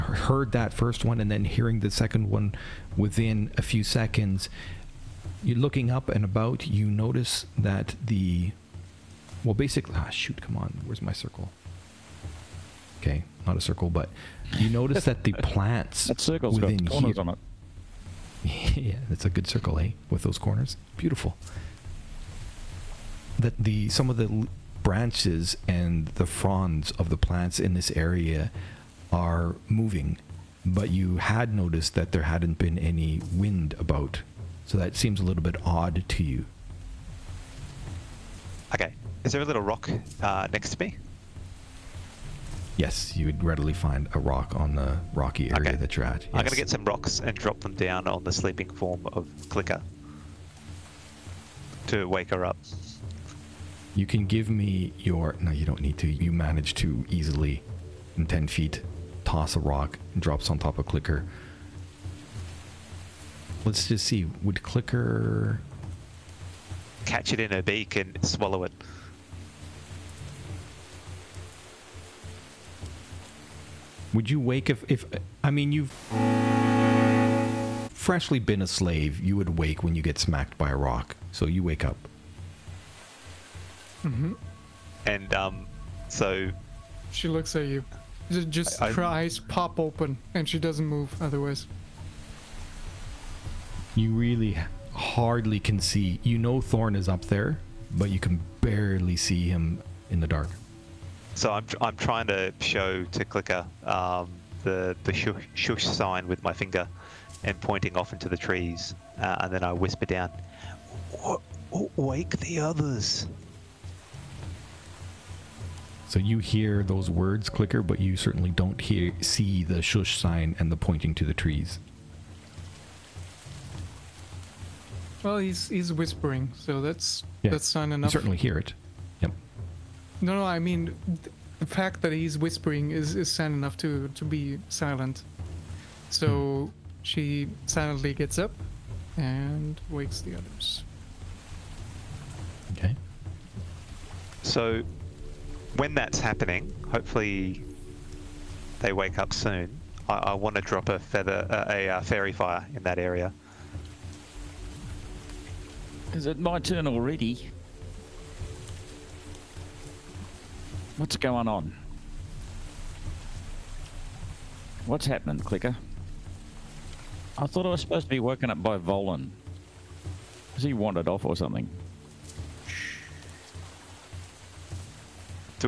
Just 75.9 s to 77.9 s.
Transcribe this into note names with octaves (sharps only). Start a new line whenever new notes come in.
A2 B3 C#4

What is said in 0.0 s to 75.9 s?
heard that first one and then hearing the second one within a few seconds you're looking up and about you notice that the well basically ah shoot come on where's my circle okay not a circle but you notice that the plants That circle's got within corners here- on it. yeah, that's a good circle, eh? With those corners, beautiful. That the some of the branches and the fronds of the plants in this area are moving, but you had noticed that there hadn't been any wind about, so that seems a little bit odd to you. Okay. Is there a little rock uh, next to me? Yes, you would readily find a rock on the rocky area Okay. that you're at. I'm going to get some rocks and drop them down on the sleeping form of Clicker to wake her up. You can give me your. No, you don't need to. You manage to easily, in 10 feet, toss a rock and drops on top of Clicker. Let's just see. Would Clicker. Catch it in her beak and swallow it. Would you wake if, if. I mean, you've